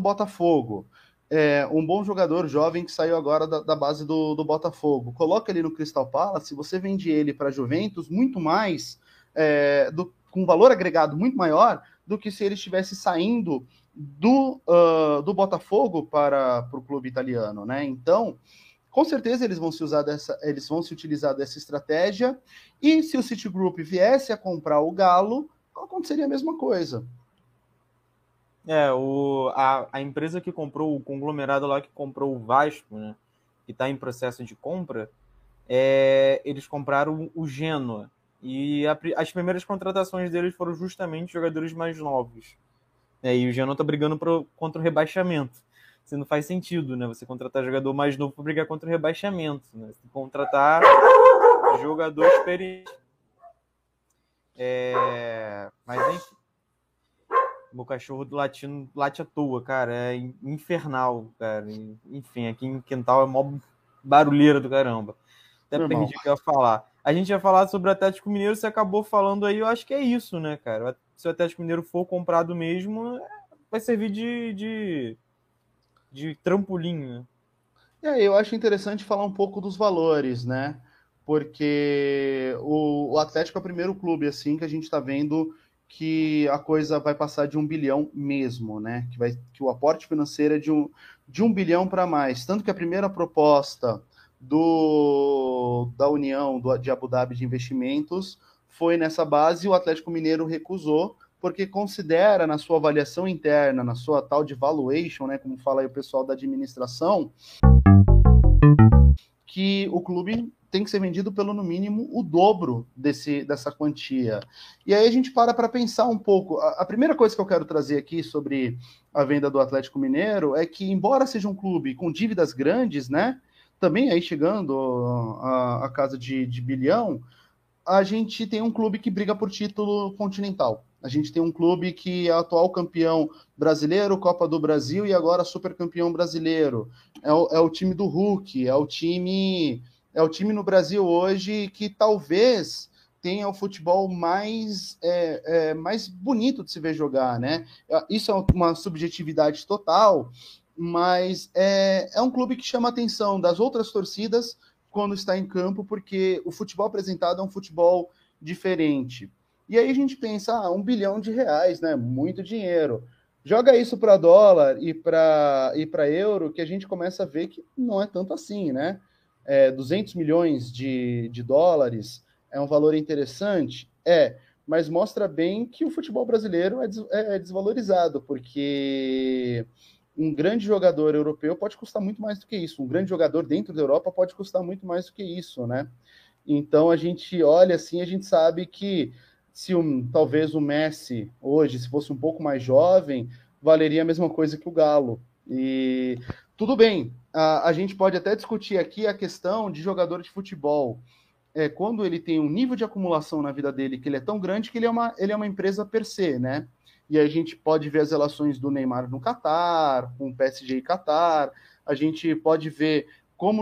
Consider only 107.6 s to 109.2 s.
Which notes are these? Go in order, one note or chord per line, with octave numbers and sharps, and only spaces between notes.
C2
G2
G1
B1
F1
D3
A2
C#2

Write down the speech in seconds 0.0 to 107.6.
Botafogo, é, um bom jogador jovem que saiu agora da, da base do, do, Botafogo, coloca ele no Crystal Palace, você vende ele para Juventus muito mais, é, do, com valor agregado muito maior do que se ele estivesse saindo do, uh, do Botafogo para, para o clube italiano, né? Então, com certeza eles vão se usar dessa, eles vão se utilizar dessa estratégia. E se o Citigroup viesse a comprar o Galo, aconteceria a mesma coisa. É, o, a, a empresa que comprou, o conglomerado lá que comprou o Vasco, né, que está em processo de compra, é, eles compraram o Genoa. E a, as primeiras contratações deles foram justamente jogadores mais novos. É, e o Genoa está brigando pro, contra o rebaixamento. Isso não faz sentido, né? Você contratar jogador mais novo para brigar contra o rebaixamento. Né? Você contratar jogador experiente. É, mas enfim. Meu cachorro do latino late à toa, cara. É infernal, cara. Enfim, aqui em Quintal é mó barulheira do caramba. Até Normal. perdi o que eu ia falar. A gente ia falar sobre o Atlético Mineiro, você acabou falando aí, eu acho que é isso, né, cara? Se o Atlético Mineiro for comprado mesmo, vai servir de, de, de trampolim, né? É, eu acho interessante falar um pouco dos valores, né? Porque o, o Atlético é o primeiro clube, assim, que a gente está vendo que a coisa vai passar de um bilhão mesmo, né? Que, vai, que o aporte financeiro é de um, de um bilhão para mais. Tanto que a primeira proposta do, da União do, de Abu Dhabi de Investimentos foi nessa base e o Atlético Mineiro recusou, porque considera na sua avaliação interna, na sua tal de valuation, né, como fala aí o pessoal da administração,